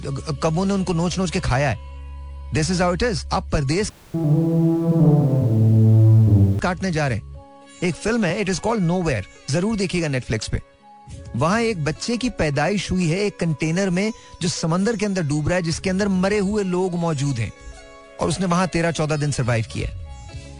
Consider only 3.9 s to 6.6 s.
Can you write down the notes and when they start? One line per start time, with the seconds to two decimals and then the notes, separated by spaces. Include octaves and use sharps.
4.14 E3
4.24 D3
4.33 E3
4.91 E3
5.00 D3
5.20 C3
5.42 A2
6.27 G2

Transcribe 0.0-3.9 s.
कबों ने उनको नोच नोच के खाया है। This is how it is आप परदेश